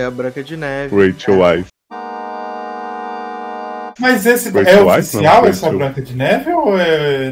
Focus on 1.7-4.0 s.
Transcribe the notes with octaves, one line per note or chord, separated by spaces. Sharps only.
G#3 A#3 B3 D#4 A#5 D6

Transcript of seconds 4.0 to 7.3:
Mas esse Rachel é oficial não, essa. Branca de Neve ou é.